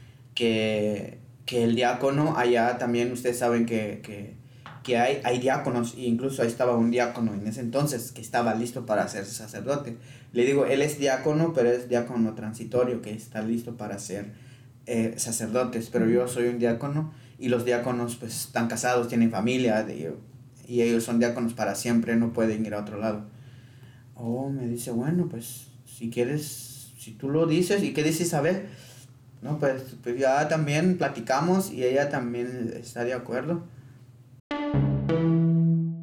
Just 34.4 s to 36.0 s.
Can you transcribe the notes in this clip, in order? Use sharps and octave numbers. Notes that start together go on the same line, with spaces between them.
D4
C#2
E3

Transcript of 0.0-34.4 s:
que, que el diácono allá también, ustedes saben que, que, que hay, hay diáconos, e incluso ahí estaba un diácono en ese entonces que estaba listo para ser sacerdote. Le digo, él es diácono, pero es diácono transitorio, que está listo para ser eh, sacerdotes, pero yo soy un diácono y los diáconos pues están casados, tienen familia y ellos son diáconos para siempre, no pueden ir a otro lado. Oh, me dice, bueno, pues si quieres, si tú lo dices, ¿y qué dice Isabel? No, pues, pues ya también platicamos y ella también está de acuerdo.